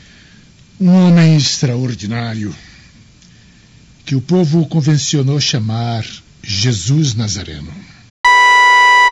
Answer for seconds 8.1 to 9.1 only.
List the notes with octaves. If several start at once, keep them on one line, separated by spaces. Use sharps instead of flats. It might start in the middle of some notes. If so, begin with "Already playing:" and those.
B5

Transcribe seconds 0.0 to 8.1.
um homem extraordinário que o povo convencionou chamar Jesus Nazareno.